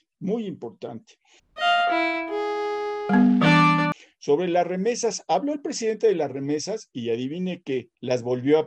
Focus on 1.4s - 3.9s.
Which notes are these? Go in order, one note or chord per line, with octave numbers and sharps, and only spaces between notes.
D#5 F5
E4
G#4
G3 B3
E3 D4 D5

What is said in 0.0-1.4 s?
muy importante.